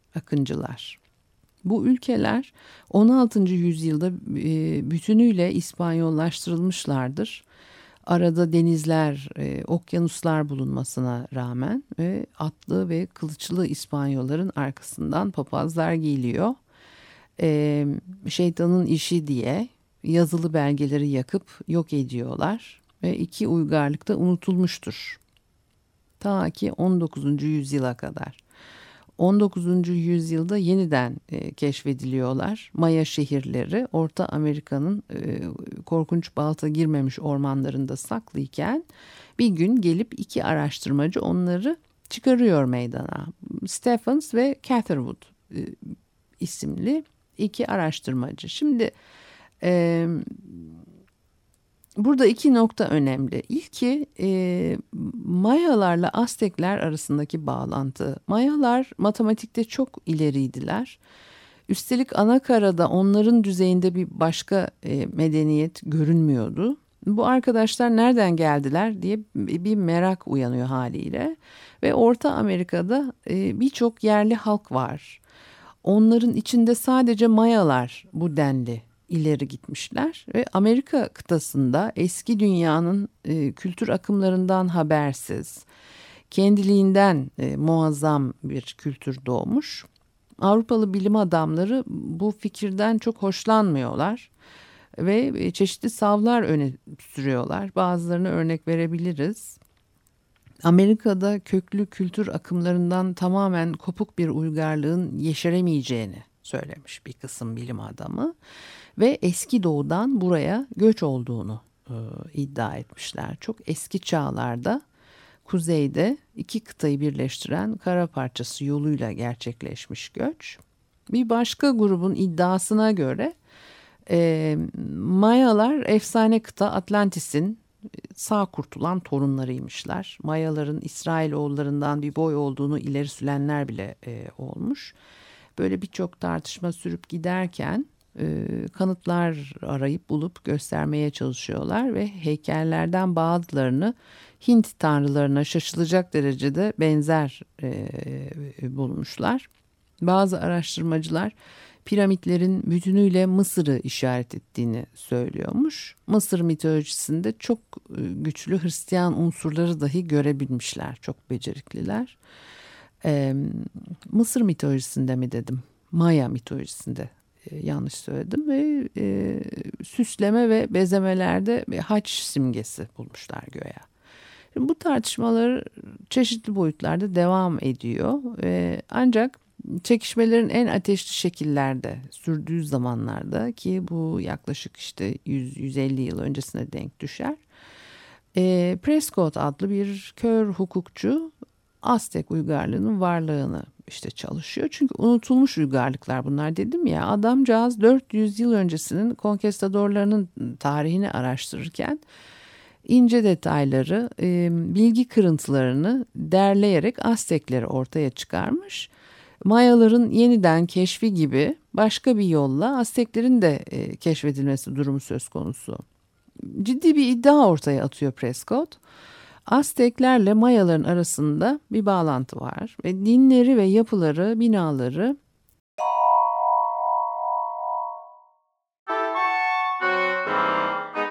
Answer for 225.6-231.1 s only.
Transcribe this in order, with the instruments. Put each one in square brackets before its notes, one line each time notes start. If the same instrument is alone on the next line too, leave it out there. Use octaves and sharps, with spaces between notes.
[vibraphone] D#5 F5 F#5 A#5 B5 C#6
[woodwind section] E4 G4 A4
F#5 A5 C#6
F#3 C4 F#4
G#2 E3 G3 A#3 C4
G#3 B3 D#4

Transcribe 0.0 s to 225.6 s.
akıncılar. Bu ülkeler 16. yüzyılda e, bütünüyle İspanyollaştırılmışlardır. Arada denizler, e, okyanuslar bulunmasına rağmen ve atlı ve kılıçlı İspanyolların arkasından papazlar geliyor. E, şeytanın işi diye yazılı belgeleri yakıp yok ediyorlar ve iki uygarlık da unutulmuştur. Ta ki 19. yüzyıla kadar. 19. yüzyılda yeniden e, keşfediliyorlar. Maya şehirleri Orta Amerika'nın e, korkunç balta girmemiş ormanlarında saklıyken bir gün gelip iki araştırmacı onları çıkarıyor meydana. Stephens ve Catherwood e, isimli iki araştırmacı. Şimdi e, Burada iki nokta önemli. İlki e, Mayalarla Aztekler arasındaki bağlantı. Mayalar matematikte çok ileriydiler. Üstelik ana karada onların düzeyinde bir başka e, medeniyet görünmüyordu. Bu arkadaşlar nereden geldiler diye bir merak uyanıyor haliyle. Ve Orta Amerika'da e, birçok yerli halk var. Onların içinde sadece Mayalar bu denli ileri gitmişler ve Amerika kıtasında eski dünyanın e, kültür akımlarından habersiz, kendiliğinden e, muazzam bir kültür doğmuş. Avrupalı bilim adamları bu fikirden çok hoşlanmıyorlar ve e, çeşitli savlar öne sürüyorlar. Bazılarını örnek verebiliriz. Amerika'da köklü kültür akımlarından tamamen kopuk bir uygarlığın yeşeremeyeceğini söylemiş bir kısım bilim adamı ve eski doğudan buraya göç olduğunu e, iddia etmişler. Çok eski çağlarda kuzeyde iki kıtayı birleştiren kara parçası yoluyla gerçekleşmiş göç. Bir başka grubun iddiasına göre e, Mayalar efsane kıta Atlantis'in sağ kurtulan torunlarıymışlar. Mayaların İsrailoğullarından bir boy olduğunu ileri sürenler bile e, olmuş. Böyle birçok tartışma sürüp giderken e, kanıtlar arayıp bulup göstermeye çalışıyorlar ve heykellerden bazılarını Hint tanrılarına şaşılacak derecede benzer e, bulmuşlar. Bazı araştırmacılar piramitlerin bütünüyle Mısır'ı işaret ettiğini söylüyormuş. Mısır mitolojisinde çok e, güçlü Hristiyan unsurları dahi görebilmişler. Çok becerikliler. Ee, Mısır mitolojisinde mi dedim? Maya mitolojisinde yanlış söyledim ve e, süsleme ve bezemelerde bir haç simgesi bulmuşlar göya. Şimdi bu tartışmalar çeşitli boyutlarda devam ediyor. E, ancak çekişmelerin en ateşli şekillerde sürdüğü zamanlarda ki bu yaklaşık işte 100-150 yıl öncesine denk düşer. E, Prescott adlı bir kör hukukçu Aztek uygarlığının varlığını işte çalışıyor. Çünkü unutulmuş uygarlıklar bunlar dedim ya. Adamcağız 400 yıl öncesinin konkestadorlarının tarihini araştırırken ince detayları, e, bilgi kırıntılarını derleyerek Aztekleri ortaya çıkarmış. Mayaların yeniden keşfi gibi başka bir yolla Azteklerin de e, keşfedilmesi durumu söz konusu. Ciddi bir iddia ortaya atıyor Prescott. Azteklerle Mayaların arasında bir bağlantı var ve dinleri ve yapıları, binaları